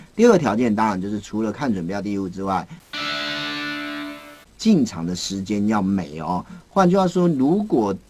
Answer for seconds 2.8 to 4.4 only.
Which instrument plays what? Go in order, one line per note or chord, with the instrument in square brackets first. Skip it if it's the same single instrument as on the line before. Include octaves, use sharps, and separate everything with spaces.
[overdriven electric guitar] D4 E5